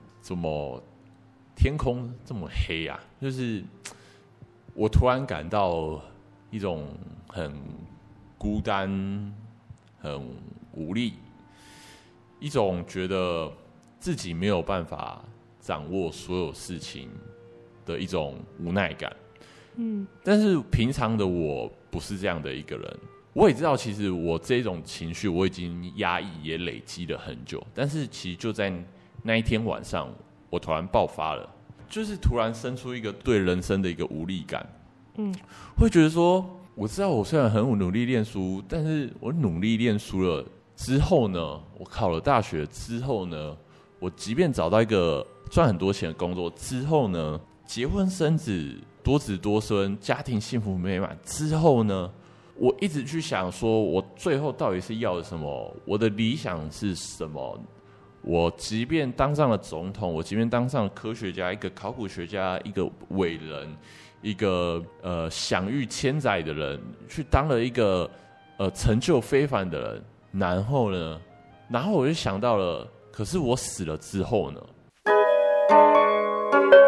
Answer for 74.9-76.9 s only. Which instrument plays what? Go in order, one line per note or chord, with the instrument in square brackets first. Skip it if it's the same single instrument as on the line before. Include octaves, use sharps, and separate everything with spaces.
[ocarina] G#4 [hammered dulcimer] B4 D#5 G#5
[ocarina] D5
[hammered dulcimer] G#3 D4
C#6
[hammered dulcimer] C#4 [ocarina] G4
[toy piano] C#5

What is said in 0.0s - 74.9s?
怎么天空这么黑啊？就是我突然感到一种很孤单。很无力，一种觉得自己没有办法掌握所有事情的一种无奈感。嗯，但是平常的我不是这样的一个人。我也知道，其实我这种情绪我已经压抑也累积了很久。但是，其实就在那一天晚上，我突然爆发了，就是突然生出一个对人生的一个无力感。嗯，会觉得说，我知道我虽然很努力念书，但是我努力念书了之后呢，我考了大学之后呢，我即便找到一个赚很多钱的工作之后呢，结婚生子，多子多孙，家庭幸福美满之后呢，我一直去想说，我最后到底是要什么？我的理想是什么？我即便当上了总统，我即便当上了科学家，一个考古学家，一个伟人。一个呃享誉千载的人，去当了一个呃成就非凡的人，然后呢，然后我就想到了，可是我死了之后呢，